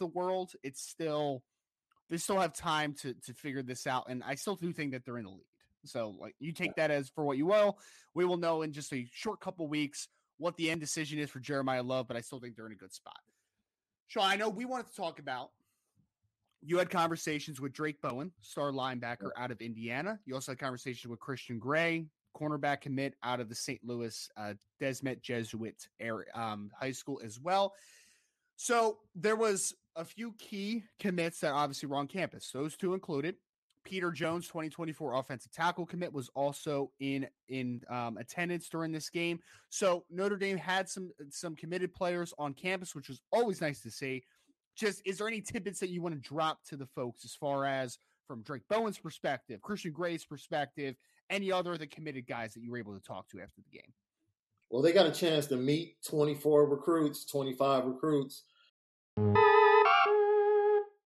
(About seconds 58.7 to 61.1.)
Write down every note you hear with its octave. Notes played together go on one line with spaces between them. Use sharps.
G#2
G#4 A4 A5 B5 D#6
F5 G5 C#6 D6 E6 F6
G#4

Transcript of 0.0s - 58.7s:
the world. It's still they still have time to to figure this out, and I still do think that they're in the lead. So, like, you take that as for what you will. We will know in just a short couple weeks what the end decision is for Jeremiyah Love, but I still think they're in a good spot. Sean, I know we wanted to talk about. You had conversations with Drayk Bowen, star linebacker out of Indiana. You also had conversations with Christian Gray, cornerback commit out of the St. Louis uh, Desmet Jesuit area, um, high school as well. So there was a few key commits that obviously were on campus. Those two included Peter Jones, 2024 offensive tackle commit, was also in in um, attendance during this game. So Notre Dame had some some committed players on campus, which was always nice to see. Just is there any tidbits that you want to drop to the folks as far as from Drayk Bowen's perspective, Christian Gray's perspective, any other of the committed guys that you were able to talk to after the game? Well, they got a chance to meet 24 recruits, 25 recruits.